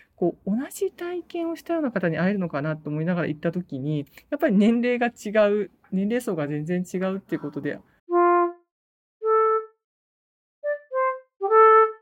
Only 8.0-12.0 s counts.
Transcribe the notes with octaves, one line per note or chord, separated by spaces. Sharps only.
F4
A4
D5
C5
G4
A4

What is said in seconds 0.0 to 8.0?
こう、同じ体験をしたような方に会えるのかなと思いながら行った時に、やっぱり年齢が違う、年齢層が全然違うっていうことで、